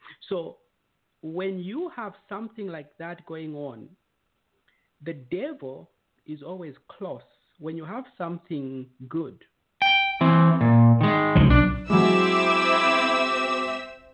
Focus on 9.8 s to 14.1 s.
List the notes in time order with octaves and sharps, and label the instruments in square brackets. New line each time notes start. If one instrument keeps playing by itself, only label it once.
[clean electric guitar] G5
E3 C4
A#2
D#3 G#3
[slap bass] C#2 F3 F#3
[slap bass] B1 [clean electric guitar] D4
[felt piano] F#3 G#3 [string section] C4 E5 E6 [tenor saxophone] E4 [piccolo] D6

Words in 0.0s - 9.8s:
So when you have something like that going on, the devil is always close. When you have something good,